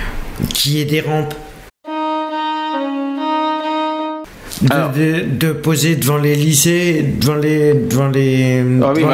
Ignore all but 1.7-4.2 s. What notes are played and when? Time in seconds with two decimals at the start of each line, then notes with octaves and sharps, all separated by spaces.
1.86 D#4
2.31 D#4
2.74 C#4
3.18 D#4
3.62 D#4